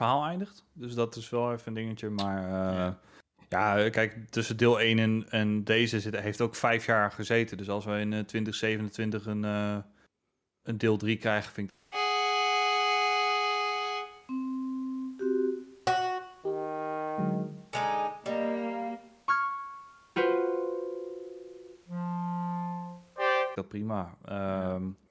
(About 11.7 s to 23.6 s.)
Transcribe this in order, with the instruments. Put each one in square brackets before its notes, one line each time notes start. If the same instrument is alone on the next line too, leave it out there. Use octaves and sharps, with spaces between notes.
[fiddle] G#4 F#5
[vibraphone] C4
C4 F#4 G4
[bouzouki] F#4
[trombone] D#3 [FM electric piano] G4
[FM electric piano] D3 F#3 G#3
[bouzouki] D3 G#3 D#4 [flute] G#5
[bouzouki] G3 [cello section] A#3 [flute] D#5
[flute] F5
[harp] C#6 F6 G#6
F4 F#4 B4 C5
[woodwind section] F3
[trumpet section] G4 C5 D5